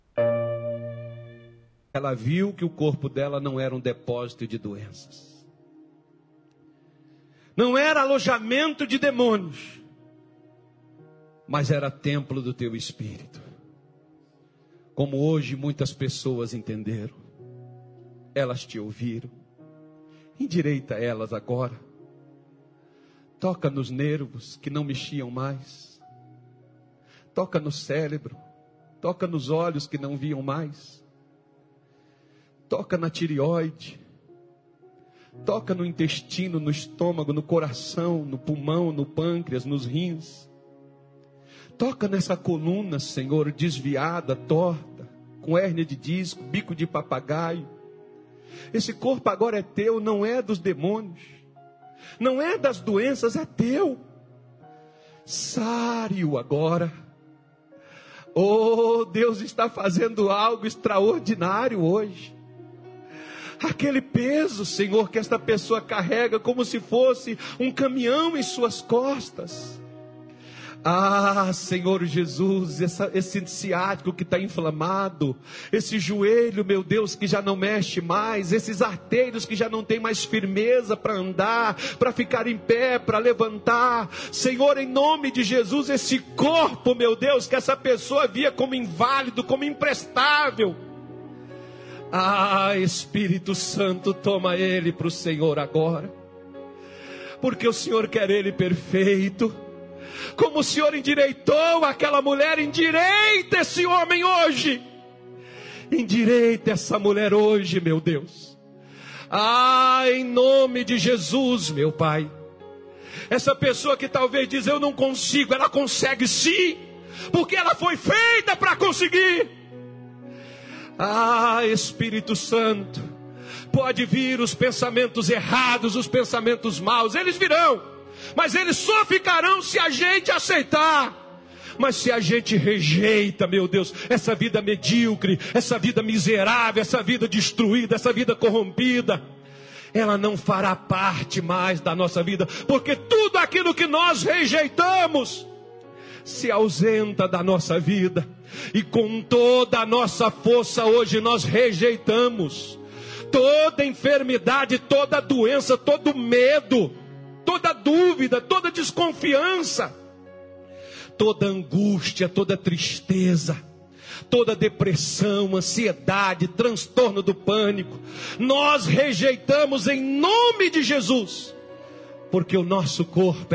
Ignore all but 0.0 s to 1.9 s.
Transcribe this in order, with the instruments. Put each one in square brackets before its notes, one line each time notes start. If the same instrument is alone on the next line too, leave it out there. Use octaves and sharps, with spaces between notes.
[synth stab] A#2 [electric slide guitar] D5